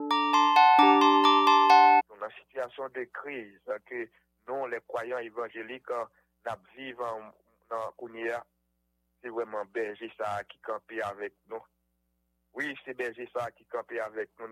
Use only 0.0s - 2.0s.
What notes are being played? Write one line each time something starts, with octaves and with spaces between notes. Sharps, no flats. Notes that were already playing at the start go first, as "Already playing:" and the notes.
Already playing: D4 A4
A#5 D6
A5 C6
F#5 A5
D4 G4 A#5 D6
A5 C6
A#5 D6
A5 C6
F#5 A5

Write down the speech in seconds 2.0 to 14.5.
Nou nan sityasyon de kriz, ke nou le kwayan evanjelik nap vivan nan kounye, se vreman berje sa ki kampe avèk nou. Oui, se berje sa ki kampe avèk nou.